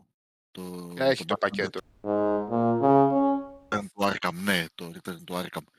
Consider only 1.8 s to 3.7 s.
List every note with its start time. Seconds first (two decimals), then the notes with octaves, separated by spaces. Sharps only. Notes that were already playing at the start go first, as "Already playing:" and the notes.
2.05 G#2
2.50 A#2
2.81 C#3
3.11 C#4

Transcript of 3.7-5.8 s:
Return του Arkham, ναι, το Return του Arkham.